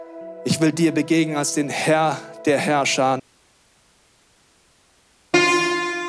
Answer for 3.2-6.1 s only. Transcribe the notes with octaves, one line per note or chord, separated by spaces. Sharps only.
F4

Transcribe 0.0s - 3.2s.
Ich will dir begegnen als den Herr der Herrscher.